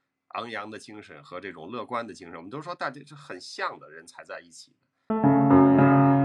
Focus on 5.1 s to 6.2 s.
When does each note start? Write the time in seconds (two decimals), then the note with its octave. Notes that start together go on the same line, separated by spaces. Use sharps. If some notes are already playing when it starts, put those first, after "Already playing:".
Already playing: A3
5.23 C#3
5.50 F#2
5.78 C#3